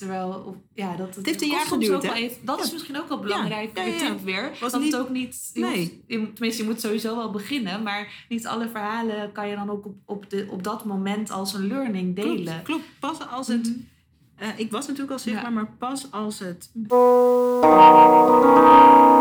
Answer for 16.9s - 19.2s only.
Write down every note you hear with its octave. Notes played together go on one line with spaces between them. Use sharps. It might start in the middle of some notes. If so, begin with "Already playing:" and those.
Already playing: B3
D#3
F#3
B3
C#4
D#4
C#4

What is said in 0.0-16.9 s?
Terwijl, of, ja, dat Het heeft een jaar geduurd, hè? even- dat is misschien ook wel belangrijk. Ja, ja, weer. Was dat niet- het ook niet. Je Nee. tenminste, je moet sowieso wel beginnen. Maar niet alle verhalen kan je dan ook op, op, de, op dat moment als een learning delen. Klopt, klopt. Pas als het, Mhm. Eh, ik was natuurlijk al zichtbaar, Ja. maar pas als het, Mhm.